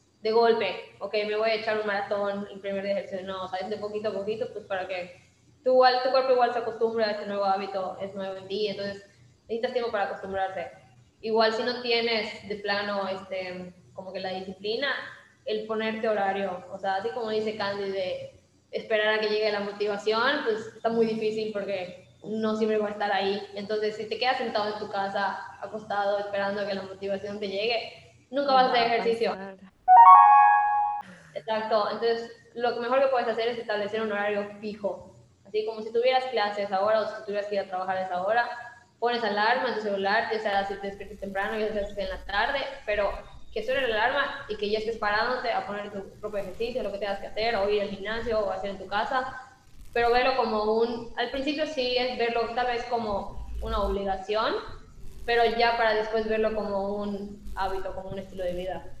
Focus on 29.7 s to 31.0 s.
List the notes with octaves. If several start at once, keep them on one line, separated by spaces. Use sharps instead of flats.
F#5
A#5
C#6
G#5